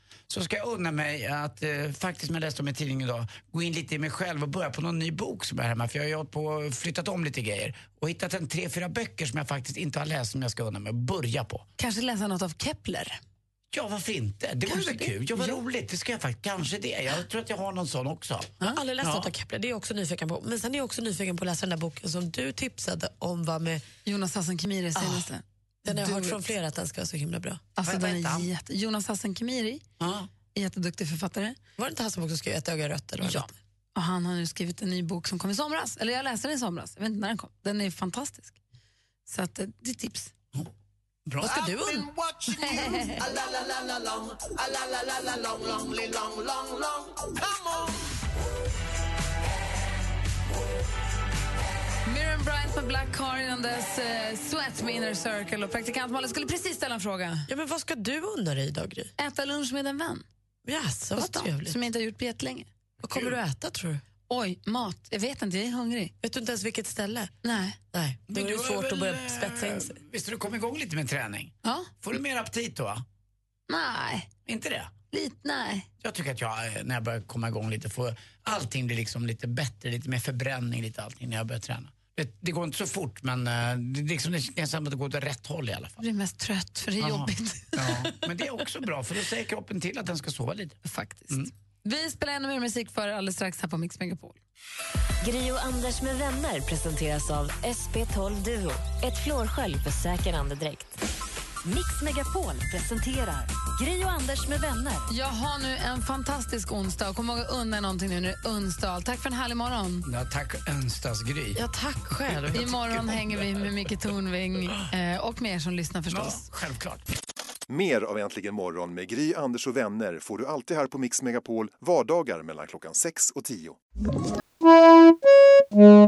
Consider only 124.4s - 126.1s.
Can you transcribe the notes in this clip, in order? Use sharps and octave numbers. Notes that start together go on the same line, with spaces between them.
E4
C#5
G#3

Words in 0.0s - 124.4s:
så ska jag unna mig att, eh, faktiskt som jag läste om i tidningen idag, gå in lite i mig själv och börja på någon ny bok som är hemma. För jag har ju på flyttat om lite grejer och hittat en tre, fyra böcker som jag faktiskt inte har läst som jag ska unna mig att börja på. Kanske läsa något av Kepler? Ja, varför inte? Det vore väl det. kul? Ja, vad Ja. roligt. Det ska jag faktiskt. Kanske det. Jag tror att jag har någon sån också. Jag har aldrig läst Ja. något av Kepler, det är jag också nyfiken på. Men sen är jag också nyfiken på att läsa den där boken som du tipsade om. Var med... Jonas Hassan Khemiri senaste. Den har jag hört från flera att den ska vara så himla bra. Alltså, den är jätte... Jonas Hassan Khemiri, jätteduktig författare. Var det inte han som också skrev Ett öga rött? Eller Ja. Och han har nu skrivit en ny bok som kom i somras. Eller jag läste den i somras. Jag vet inte när den kom. Den är fantastisk. Så att, eh, det är tips. Bra. Vad ska du unna? Miriam Bryant med Black Car innan dess eh, Sweat med Inner Circle. Och praktikant Malin skulle precis ställa en fråga. Ja, men vad ska du unna dig idag, Gry? Äta lunch med en vän. Jaså, vad trevligt. Som jag inte har gjort på jättelänge. Vad kommer du äta, tror du? Oj, mat. Jag vet inte, jag är hungrig. Vet du inte ens vilket ställe? Nej. Nej, då är det svårt att väl, börja eh, spetsa in sig. Visst har du kommit igång lite med träning? Ja. Får du mer aptit då? Nej. Inte det? Lite, nej. Jag tycker att jag, eh, när jag börjar komma igång lite, får allting blir liksom lite bättre, lite mer förbränning, lite allting när jag börjar träna. Det, det går inte så fort men eh, det, är liksom, det känns som att det går åt rätt håll i alla fall. Jag blir mest trött för det är Aha. jobbigt. Ja, men det är också bra för då säger kroppen till att den ska sova lite. Faktiskt. Vi spelar ännu mer musik för alldeles strax här på Mix Megapol. Gri och Anders med vänner presenteras av SP12 Duo. Ett flårskölj för säker andedräkt. Mix Megapol presenterar Gri och Anders med vänner. Jag har nu en fantastisk onsdag och kom ihåg att unna någonting nu när det är onsdag. Tack för en härlig morgon. Ja, tack önsdagsgry. Ja, tack själv. Imorgon hänger vi med Micke Tornving eh, och med er som lyssnar förstås. självklart. Mer av Äntligen morgon med Gry, Anders och vänner får du alltid här på Mix Megapol vardagar mellan klockan 6 och 10.